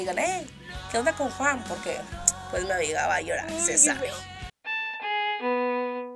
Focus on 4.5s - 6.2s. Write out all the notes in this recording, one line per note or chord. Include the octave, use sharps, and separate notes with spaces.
A5
G#4
B3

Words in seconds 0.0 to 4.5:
digan, eh, ¿qué onda con Juan? Porque pues mi amiga va a llorar, se Ay, sabe.